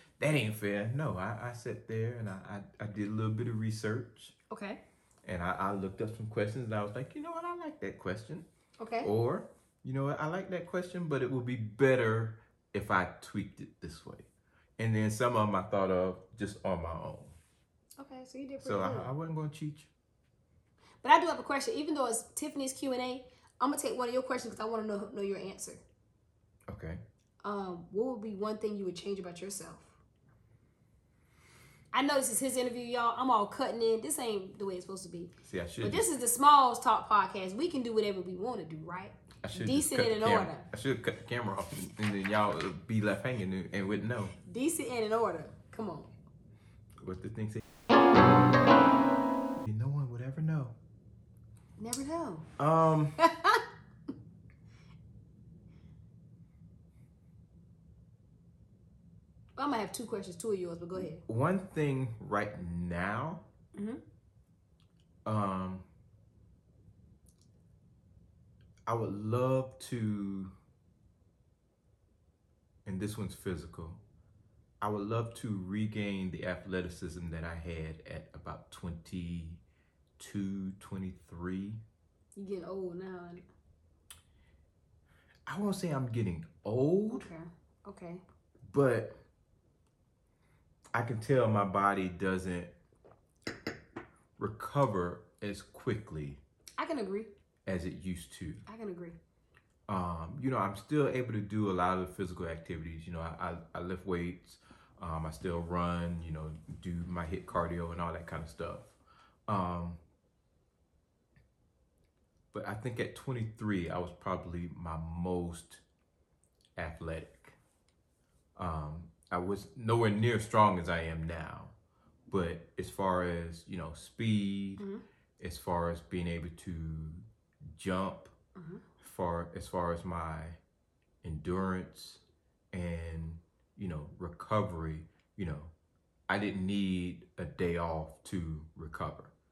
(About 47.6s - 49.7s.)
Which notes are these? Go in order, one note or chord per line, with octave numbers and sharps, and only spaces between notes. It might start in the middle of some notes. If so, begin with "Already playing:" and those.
A#3 B3 C#4 F4 G#4 D5
B1 G2 B3 A4 C5 C#5
C5 C#5 D#5
A#3 C4 C#4 D#4 E4 B4